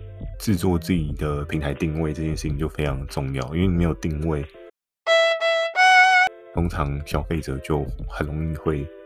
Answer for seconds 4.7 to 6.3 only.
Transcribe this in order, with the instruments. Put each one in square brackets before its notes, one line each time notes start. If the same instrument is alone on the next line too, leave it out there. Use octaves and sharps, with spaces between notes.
[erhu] E5
E5
F#5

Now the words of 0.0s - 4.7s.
制作自己的平台定位这件事情就非常重要，因为你没有定位。